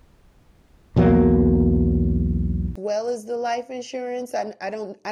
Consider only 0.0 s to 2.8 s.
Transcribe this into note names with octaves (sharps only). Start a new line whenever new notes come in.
B1 E2 F#3 A#3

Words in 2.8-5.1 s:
well as the life insurance. I, I don't, I